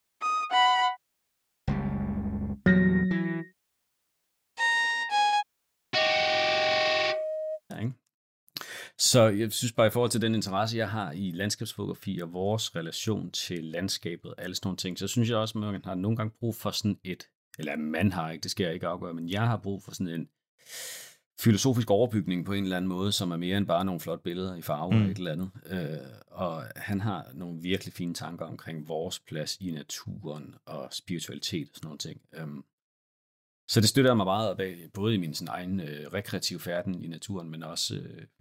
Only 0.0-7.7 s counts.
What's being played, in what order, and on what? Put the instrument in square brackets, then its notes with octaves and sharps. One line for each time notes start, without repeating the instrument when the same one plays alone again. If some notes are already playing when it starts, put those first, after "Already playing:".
[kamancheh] D#6
F#5 B5
[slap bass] F#1 C#2 G3
[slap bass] E2 A#2 G3 [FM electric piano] F#3 A#6
[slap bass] E3
[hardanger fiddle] A#5
G#5
[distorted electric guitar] F#4 G4 [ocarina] D#5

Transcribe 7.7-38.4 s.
her. Ikke? Så jeg synes bare i forhold til den interesse, jeg har i landskabsfotografi og vores relation til landskabet og alle sådan nogle ting, så synes jeg også, at man har nogle gange brug for sådan et, eller man har ikke, det skal jeg ikke afgøre, men jeg har brug for sådan en filosofisk overbygning på en eller anden måde, som er mere end bare nogle flotte billeder i farve Mm. eller et eller andet. Øh, og han har nogle virkelig fine tanker omkring vores plads i naturen og spiritualitet og sådan nogle ting. Øhm, så det støtter mig meget op af, både i min sådan, egen øh, rekreative færden i naturen, men også øh,